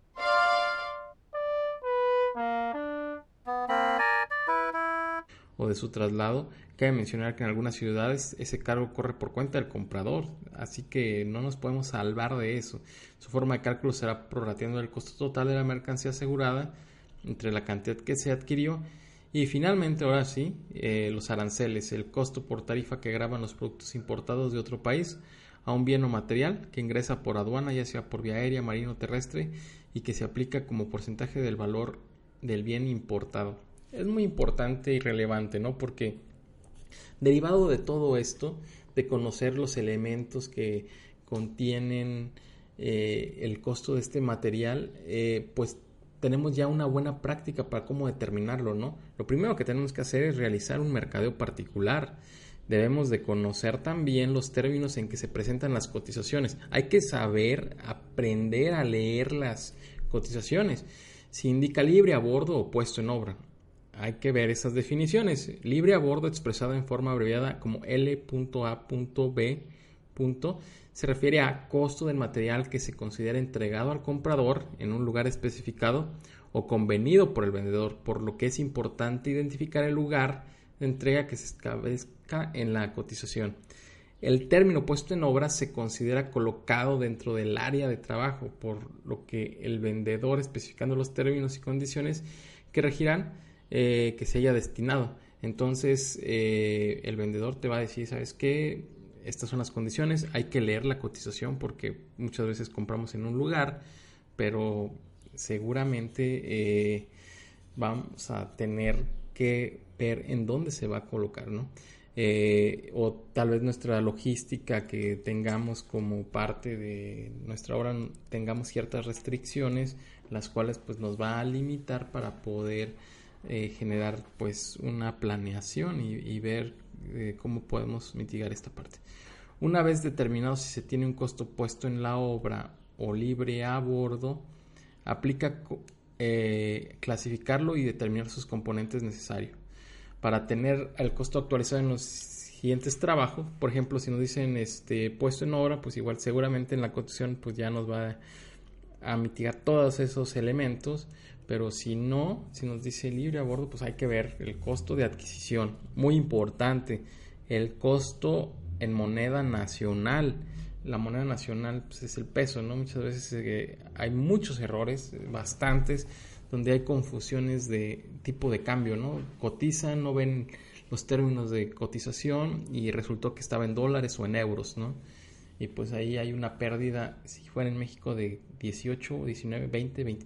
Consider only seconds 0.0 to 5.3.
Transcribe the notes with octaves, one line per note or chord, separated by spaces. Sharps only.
D5 F5 C6
D5
B4
A#3
D4
B3
A#3 C4 B5
A#4 D5 G#5
D5
E4 B4
E4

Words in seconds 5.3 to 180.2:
o de su traslado. Cabe mencionar que en algunas ciudades ese cargo corre por cuenta del comprador, así que no nos podemos salvar de eso. Su forma de cálculo será prorrateando el costo total de la mercancía asegurada entre la cantidad que se adquirió y finalmente, ahora sí, eh, los aranceles, el costo por tarifa que graban los productos importados de otro país a un bien o material que ingresa por aduana, ya sea por vía aérea, marino o terrestre, y que se aplica como porcentaje del valor del bien importado es muy importante y relevante, ¿no? Porque derivado de todo esto, de conocer los elementos que contienen eh, el costo de este material, eh, pues tenemos ya una buena práctica para cómo determinarlo, ¿no? Lo primero que tenemos que hacer es realizar un mercadeo particular. Debemos de conocer también los términos en que se presentan las cotizaciones. Hay que saber, aprender a leer las cotizaciones. Si indica libre a bordo o puesto en obra hay que ver esas definiciones. Libre a bordo expresado en forma abreviada como L.A.B. se refiere a costo del material que se considera entregado al comprador en un lugar especificado o convenido por el vendedor, por lo que es importante identificar el lugar de entrega que se establezca en la cotización. El término puesto en obra se considera colocado dentro del área de trabajo, por lo que el vendedor, especificando los términos y condiciones que regirán, eh, que se haya destinado. Entonces eh, el vendedor te va a decir, ¿sabes qué? Estas son las condiciones, hay que leer la cotización porque muchas veces compramos en un lugar, pero seguramente eh, vamos a tener que ver en dónde se va a colocar, ¿no? o tal vez nuestra logística que tengamos como parte de nuestra obra tengamos ciertas restricciones las cuales pues nos va a limitar para poder eh, generar pues una planeación y, ver eh, cómo podemos mitigar esta parte. Una vez determinado si se tiene un costo puesto en la obra o libre a bordo, aplica eh, clasificarlo y determinar sus componentes necesarios. Para tener el costo actualizado en los siguientes trabajos, por ejemplo, si nos dicen este puesto en obra, pues igual seguramente en la construcción pues ya nos va a mitigar todos esos elementos, pero si no, si nos dice libre a bordo, pues hay que ver el costo de adquisición, muy importante, el costo en moneda nacional. La moneda nacional pues, es el peso, ¿no? Muchas veces eh, hay muchos errores, bastantes, donde hay confusiones de tipo de cambio, ¿no? Cotizan, no ven los términos de cotización y resultó que estaba en dólares o en euros, ¿no? Y pues ahí hay una pérdida, si fuera en México, de 18, 19, 20, 20